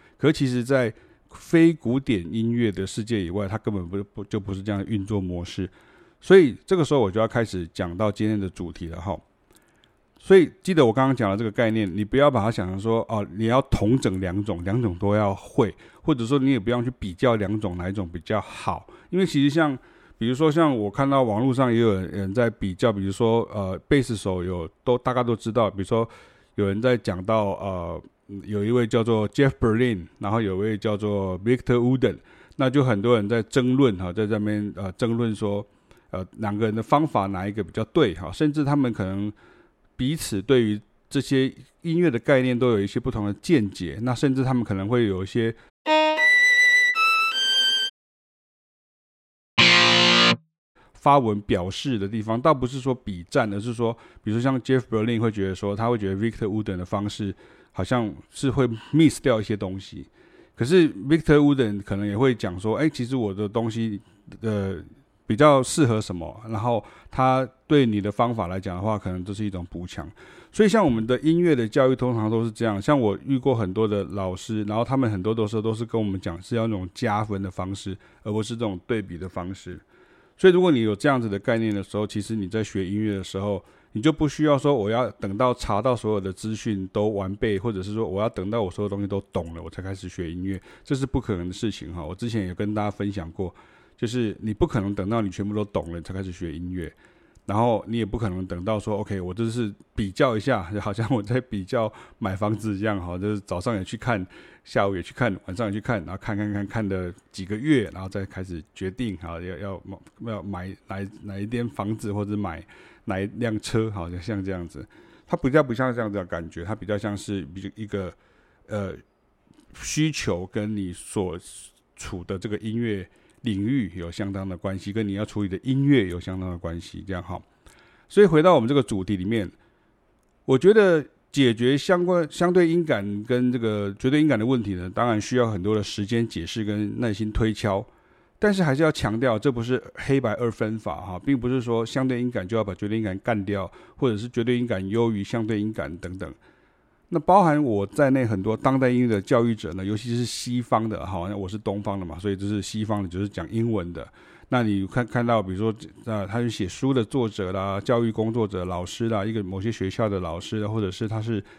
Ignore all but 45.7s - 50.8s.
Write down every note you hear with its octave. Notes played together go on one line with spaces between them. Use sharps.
D#4
B6
E6
G6
A#2 F3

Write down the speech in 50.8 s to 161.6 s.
发文表示的地方，倒不是说比赞，而是说，比如说像 Jeff Berlin 会觉得说，他会觉得 Victor Wooden 的方式 好像是会 miss 掉一些东西。可是 Victor Wooden 可能也会讲说，哎，其实我的东西 呃比较适合什么，然后他对你的方法来讲的话，可能都是一种补强。所以像我们的音乐的教育，通常都是这样。像我遇过很多的老师，然后他们很多的时候都是跟我们讲是要那种加分的方式，而不是这种对比的方式。所以如果你有这样子的概念的时候，其实你在学音乐的时候，你就不需要说我要等到查到所有的资讯都完备，或者是说我要等到我所有东西都懂了，我才开始学音乐，这是不可能的事情哈。我之前也跟大家分享过，就是你不可能等到你全部都懂了才开始学音乐。然后你也不可能等到说，OK，我就是比较一下，就 好像我在比较买房子一样，哈，就是早上也去看，下午也去看，晚上也去看，然后看看看看的几个月，然后再开始决定，哈，要要要买哪哪一间房子或者买哪一辆车，好像像这样子，它比较不像这样子的感觉，它比较像是比一个呃需求跟你所处的这个音乐。领域有相当的关系，跟你要处理的音乐有相当的关系，这样哈。所以回到我们这个主题里面，我觉得解决相关相对音感跟这个绝对音感的问题呢，当然需要很多的时间解释跟耐心推敲。但是还是要强调，这不是黑白二分法哈，并不是说相对音感就要把绝对音感干掉，或者是绝对音感优于相对音感等等。那包含我在内很多当代音乐的教育者呢，尤其是西方的，好像我是东方的嘛，所以这是西方的，就是讲英文的。那你看看到，比如说啊，他是写书的作者啦，教育工作者、老师啦，一个某些学校的老师，或者是他是